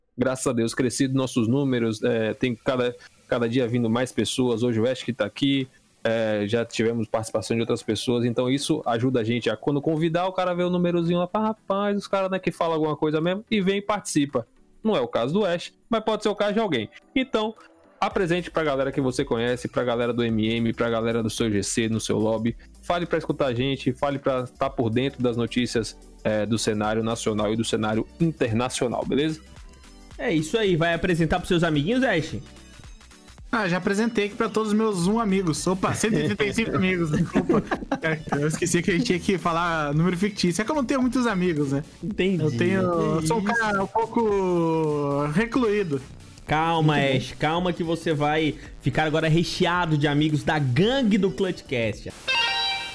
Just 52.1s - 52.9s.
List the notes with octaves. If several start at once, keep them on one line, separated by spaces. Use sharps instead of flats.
C5
A#5
A#4
G5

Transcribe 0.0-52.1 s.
graças a Deus, crescido nossos números. é, tem cada, cada dia vindo mais pessoas. Hoje o Ash que tá aqui. É, já tivemos participação de outras pessoas, então isso ajuda a gente a quando convidar o cara ver o númerozinho lá, fala, rapaz, os caras né, que falam alguma coisa mesmo e vem e participa. Não é o caso do Ash, mas pode ser o caso de alguém. Então, apresente pra galera que você conhece, pra galera do MM, pra galera do seu GC, no seu lobby. Fale pra escutar a gente, fale pra estar por dentro das notícias é, do cenário nacional e do cenário internacional, beleza? É isso aí, vai apresentar pros seus amiguinhos, Ash? Ah, já apresentei aqui pra todos os meus um amigos. Opa, 135 amigos, desculpa. É, Eu esqueci que a gente tinha que falar número fictício. É que eu não tenho muitos amigos, né? Entendi. Eu tenho. Eu sou um cara um pouco recluído. Calma, Ash, calma que você vai ficar agora recheado de amigos da gangue do Clutchcast.